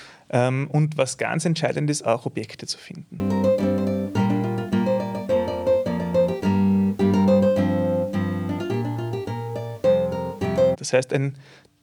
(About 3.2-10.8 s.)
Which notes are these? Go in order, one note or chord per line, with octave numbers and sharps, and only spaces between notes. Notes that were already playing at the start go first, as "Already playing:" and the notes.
Already playing: G2 G3 C4
A#4
C5
G2 G3 C4 D5
C5
D5
A#2 G3 A#3 A#4
D4
F4
F4
A#2 G3 A#3 F4
C5
D5
D5
F2 F3 A#3 C5
D5
C5
F2 F3 A#3 D5
D5
C5
G4
G2 G3 A#3 A#4
G2 G3 A#3 G4
A#4
C5
C5
G2 F3 C4
G2 F3 C4
D4
F4
A#2 A#3 G4
D4
F4
G4
A#2 A#3 A#4
D5
F2 C3 G3 C5
A#4
F2 C3 G3 G4
C5